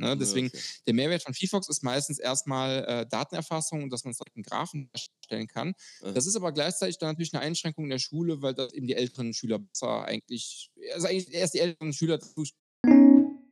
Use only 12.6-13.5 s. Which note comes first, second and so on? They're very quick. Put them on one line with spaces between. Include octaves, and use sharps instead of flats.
B3 D#4 C#4